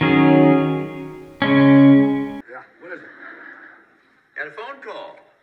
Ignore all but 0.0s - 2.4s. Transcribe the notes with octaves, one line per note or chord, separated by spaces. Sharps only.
D#3 F#3 C#4 G#4
C#3 G#3 C#4